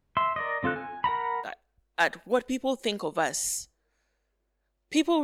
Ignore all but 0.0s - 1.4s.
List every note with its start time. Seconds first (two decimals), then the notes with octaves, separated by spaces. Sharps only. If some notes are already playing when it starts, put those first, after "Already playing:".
0.17 E5 C6
0.36 A#4 D5 D#5
0.63 D3 C4 F4 A4 F#6
0.76 G#5
1.04 A#4 F#5 A#5 B5